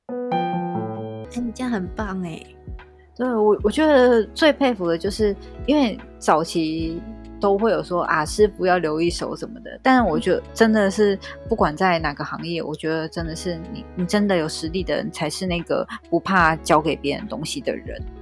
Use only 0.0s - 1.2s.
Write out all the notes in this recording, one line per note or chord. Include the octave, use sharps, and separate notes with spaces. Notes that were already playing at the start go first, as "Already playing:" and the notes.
B3
F3 G5
F3
A2
A2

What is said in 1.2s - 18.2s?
哎，你这样很棒哎！对我，我觉得最佩服的就是因为早期。都会有说啊，师傅要留一手什么的，但是我觉得真的是不管在哪个行业，我觉得真的是你，你真的有实力的人才是那个不怕交给别人东西的人，